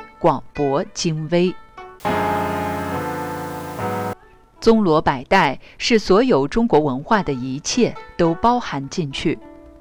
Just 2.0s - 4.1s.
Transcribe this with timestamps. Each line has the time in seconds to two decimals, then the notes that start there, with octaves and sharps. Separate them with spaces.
2.05 F#2 D3 F3 G#3 G#4
2.92 D3 F3 B3
3.78 G#2 F#3 B3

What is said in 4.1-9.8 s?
宗罗百代是所有中国文化的一切都包含进去。